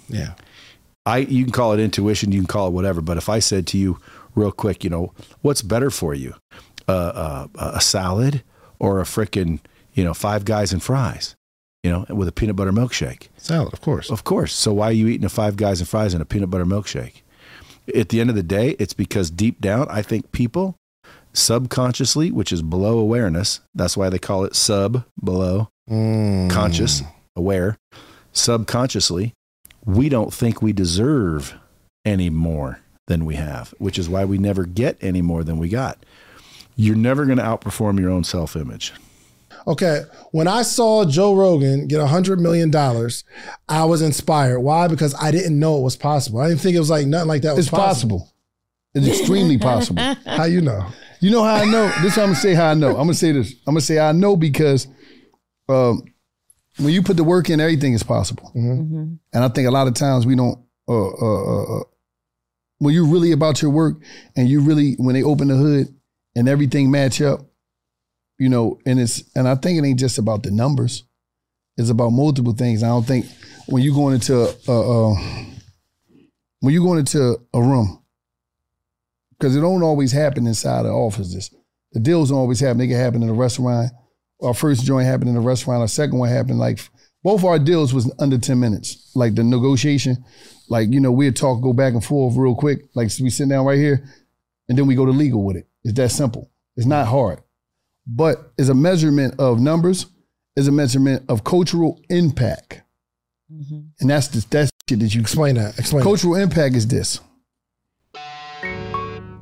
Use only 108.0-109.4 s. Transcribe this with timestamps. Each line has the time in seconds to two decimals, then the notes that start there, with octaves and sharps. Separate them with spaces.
108.15 A4 F#5
108.63 G#1 D2 F#3 A#6 C#7
108.94 C#6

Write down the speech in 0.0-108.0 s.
Yeah. I you can call it intuition, you can call it whatever. But if I said to you real quick, you know, what's better for you, uh, uh, a salad or a frickin' you know five guys and fries, you know, with a peanut butter milkshake? Salad, of course. Of course. So why are you eating a five guys and fries and a peanut butter milkshake? At the end of the day, it's because deep down, I think people subconsciously, which is below awareness, that's why they call it sub below Mm. conscious, aware, subconsciously, we don't think we deserve any more than we have, which is why we never get any more than we got. You're never going to outperform your own self image. Okay, when I saw Joe Rogan get a hundred million dollars, I was inspired. Why? Because I didn't know it was possible. I didn't think it was like nothing like that was It's possible. It's extremely possible. How you know? You know how I know? This is how I'm gonna say how I know. I'm gonna say this. I'm gonna say I know because um, when you put the work in, everything is possible. And I think a lot of times we don't. Uh, uh, uh, uh, when you're really about your work and you really when they open the hood and everything match up, you know, and it's and I think it ain't just about the numbers. It's about multiple things. I don't think when you going into uh, uh, when you going into a room because it don't always happen inside of offices. The deals don't always happen. They can happen in a restaurant. Our first joint happened in a restaurant. Our second one happened like both our deals was under 10 minutes. Like the negotiation, like, you know, we'd talk, go back and forth real quick. Like we sit down right here. and then we go to legal with it. It's that simple. It's not hard, but it's a measurement of numbers. Is a measurement of cultural impact, mm-hmm. and that's the that's shit that you Explain that. Explain. that. cultural impact is this.